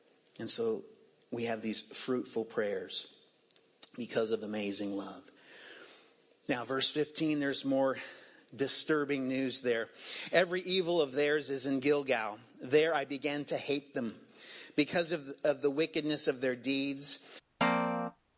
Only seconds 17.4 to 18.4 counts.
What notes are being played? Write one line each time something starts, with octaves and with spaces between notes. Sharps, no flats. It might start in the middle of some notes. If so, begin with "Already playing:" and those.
F3 A#3 C4 D5